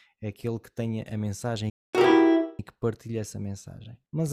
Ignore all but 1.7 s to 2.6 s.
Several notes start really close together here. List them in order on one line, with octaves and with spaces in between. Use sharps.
F#4 A#4 G4 E4